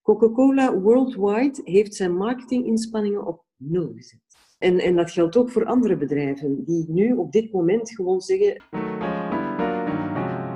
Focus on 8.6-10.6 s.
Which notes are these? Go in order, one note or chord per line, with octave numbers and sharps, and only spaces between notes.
D#3 F#3 A3
F3 G#3 C#4
D3 G3 B3 E4
F#3 A#3 D4 F4 A#4
G2 D#3 F#3 A#3
C3 F3 G#3 C#4 F#4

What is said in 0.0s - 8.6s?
Coca-Cola worldwide heeft zijn marketinginspanningen op nul gezet. En, en dat geldt ook voor andere bedrijven die nu op dit moment gewoon zeggen: